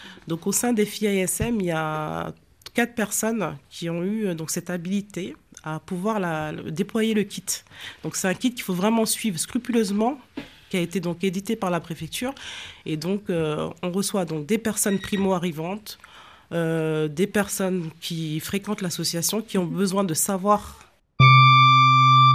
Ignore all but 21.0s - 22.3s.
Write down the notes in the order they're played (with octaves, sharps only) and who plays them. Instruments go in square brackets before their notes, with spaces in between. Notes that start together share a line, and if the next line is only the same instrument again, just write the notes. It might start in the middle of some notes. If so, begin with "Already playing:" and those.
[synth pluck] C3 C#7 [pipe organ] D6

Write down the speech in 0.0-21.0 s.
Donc au sein des FIASM, il y a quatre personnes qui ont eu euh, donc cette habilité à pouvoir la- le- déployer le kit. Donc c'est un kit qu'il faut vraiment suivre scrupuleusement qui a été donc édité par la préfecture et donc euh, on reçoit donc des personnes primo arrivantes euh, des personnes qui fréquentent l'association qui ont besoin de savoir